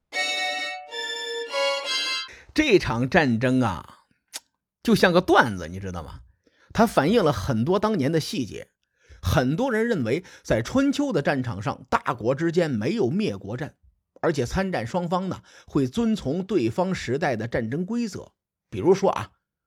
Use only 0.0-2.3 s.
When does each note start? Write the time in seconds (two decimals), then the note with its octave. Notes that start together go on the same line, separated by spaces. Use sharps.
0.14 D5 F#5 E6 A#6 C#7
0.90 A#4 A6
1.50 C#5 G#5 B5 C#6 F6
1.86 C6 E6 F6 G6 G#6 C7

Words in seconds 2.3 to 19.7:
这场战争啊，就像个段子，你知道吗？它反映了很多当年的细节。很多人认为，在春秋的战场上，大国之间没有灭国战，而且参战双方呢会遵从对方时代的战争规则。比如说啊，